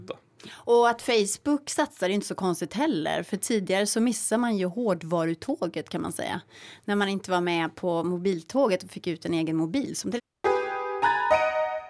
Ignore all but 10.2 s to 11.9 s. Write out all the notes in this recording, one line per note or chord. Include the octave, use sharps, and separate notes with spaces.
G4 G#4 B4
G#5 A#5 B5 F#6 G#6 A6
D#5 F#5 A#5 D7 D#7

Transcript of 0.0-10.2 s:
då. Och att Facebook satsar är inte så konstigt heller, för tidigare så missar man ju hårdvarutåget kan man säga. När man inte var med på mobiltåget och fick ut en egen mobil, som till